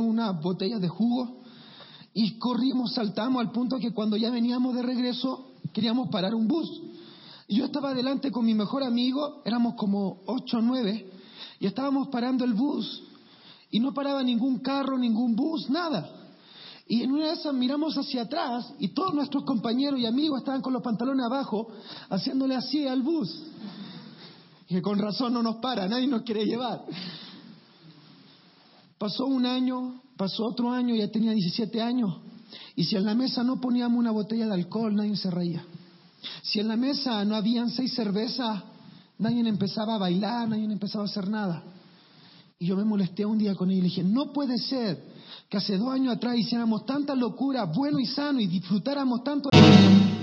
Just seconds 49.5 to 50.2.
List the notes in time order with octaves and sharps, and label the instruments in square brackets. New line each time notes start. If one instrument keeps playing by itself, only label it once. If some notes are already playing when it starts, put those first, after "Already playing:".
[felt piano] G#2 E3 A3 [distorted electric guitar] D3
[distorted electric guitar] D#3
G3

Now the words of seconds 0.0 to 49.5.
una botella de jugo y corrimos, saltamos al punto que cuando ya veníamos de regreso queríamos parar un bus. Yo estaba adelante con mi mejor amigo, éramos como 8 o 9, y estábamos parando el bus y no paraba ningún carro, ningún bus, nada. Y en una de esas miramos hacia atrás y todos nuestros compañeros y amigos estaban con los pantalones abajo haciéndole así al bus. Y que con razón no nos para, nadie nos quiere llevar. Pasó un año, pasó otro año, ya tenía 17 años. Y si en la mesa no poníamos una botella de alcohol, nadie se reía. Si en la mesa no habían seis cervezas, nadie empezaba a bailar, nadie empezaba a hacer nada. Y yo me molesté un día con él y le dije, no puede ser que hace dos años atrás hiciéramos tanta locura, bueno y sano, y disfrutáramos tanto